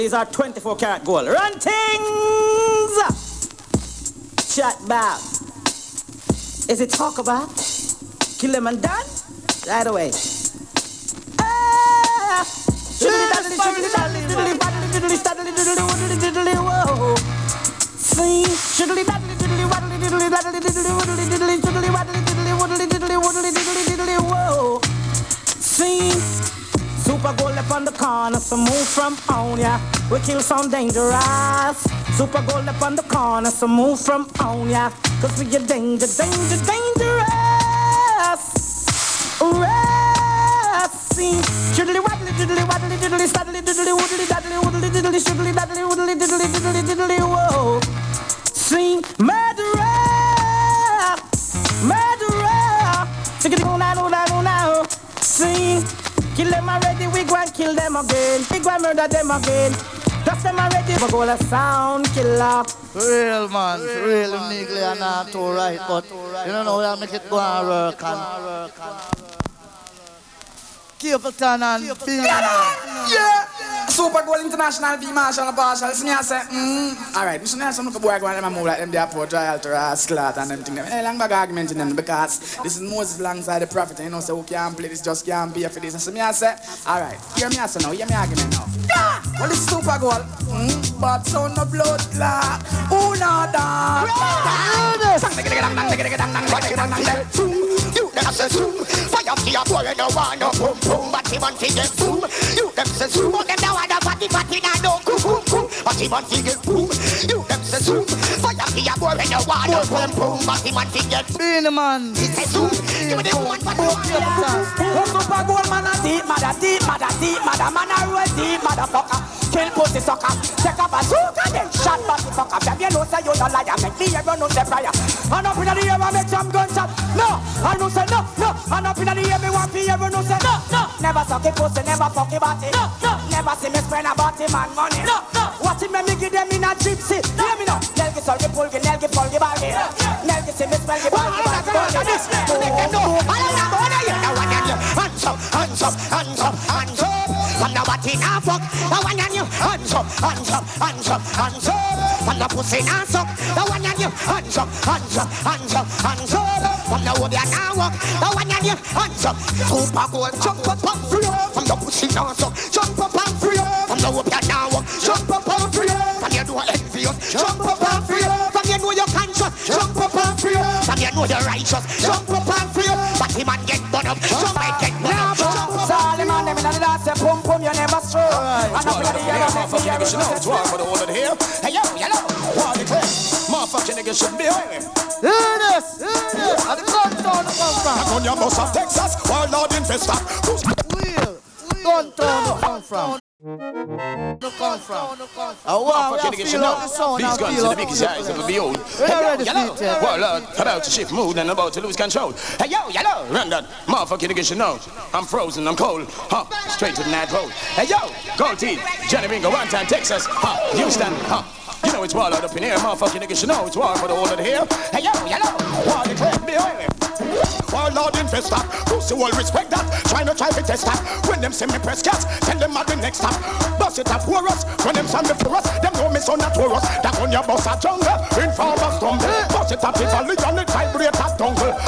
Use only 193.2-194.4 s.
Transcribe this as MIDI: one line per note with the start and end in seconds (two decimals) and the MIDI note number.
193.42 193.54 51
193.59 193.69 61
193.59 193.69 75
193.73 193.82 59
193.73 193.82 64
193.73 193.82 70
193.85 193.95 46
193.85 193.95 51
193.97 194.14 48
193.97 194.14 72
193.97 194.14 76
193.97 194.14 81
193.97 194.14 82
194.14 194.31 39
194.14 194.31 51
194.14 194.31 58
194.14 194.31 81